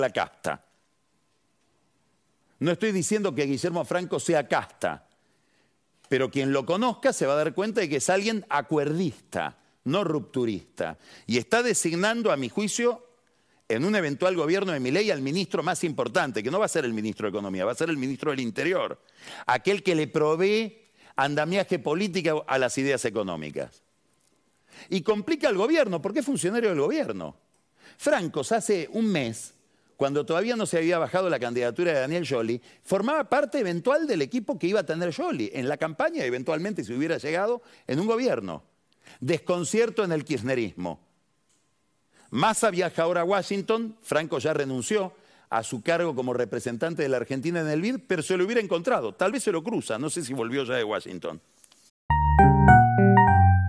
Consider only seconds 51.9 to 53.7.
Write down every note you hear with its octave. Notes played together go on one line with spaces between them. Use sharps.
D2 A#5
C#3 G3 G5
A#2 F#5
G3
A#5
F#2 G5